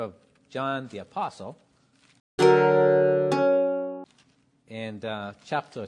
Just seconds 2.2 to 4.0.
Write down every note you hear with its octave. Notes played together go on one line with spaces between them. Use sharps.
D3 F#3 A4 A#4
C#4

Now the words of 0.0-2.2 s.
of John the Apostle,